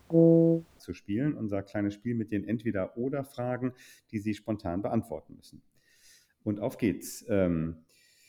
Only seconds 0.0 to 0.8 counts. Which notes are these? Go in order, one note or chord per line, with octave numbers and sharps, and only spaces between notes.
E3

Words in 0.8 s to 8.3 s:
zu spielen, unser kleines Spiel mit den Entweder-Oder-Fragen, die Sie spontan beantworten müssen. Und auf geht's. Ähm,